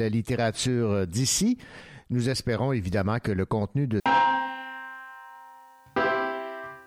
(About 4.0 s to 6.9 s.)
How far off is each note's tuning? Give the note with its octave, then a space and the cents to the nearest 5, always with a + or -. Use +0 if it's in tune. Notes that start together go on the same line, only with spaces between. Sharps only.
C4 +0 G5 +30 A#5 +15
C4 +0 E4 +0 G4 +0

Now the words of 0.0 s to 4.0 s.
la littérature d'ici. Nous espérons évidemment que le contenu de